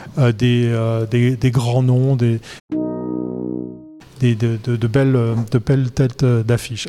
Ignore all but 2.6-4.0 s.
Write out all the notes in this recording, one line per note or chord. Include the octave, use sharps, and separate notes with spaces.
B1 D#4